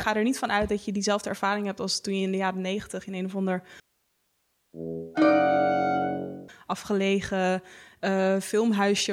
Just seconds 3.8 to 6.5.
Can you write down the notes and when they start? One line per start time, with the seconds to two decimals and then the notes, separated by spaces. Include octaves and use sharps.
4.74 E2
5.17 F#1 D#4 D5 F5 F#5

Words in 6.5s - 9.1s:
afgelegen eh, filmhuisje...